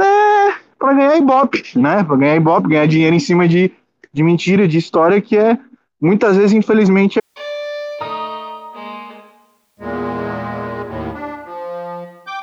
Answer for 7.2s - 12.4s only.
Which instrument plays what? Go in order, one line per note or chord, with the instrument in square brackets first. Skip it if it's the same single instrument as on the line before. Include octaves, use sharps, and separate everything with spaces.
[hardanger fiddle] D5
[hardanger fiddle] A3 D#4 [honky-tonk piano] A#5 D#6
[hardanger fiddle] G#3 A#3
[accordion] E2 A#2 G#3
D#2 A2
D4
F3
G5 D6 G6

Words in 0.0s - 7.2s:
é pra ganhar ibope, né? Pra ganhar ibope, ganhar dinheiro em cima de, de mentira, de história, que é muitas vezes, infelizmente,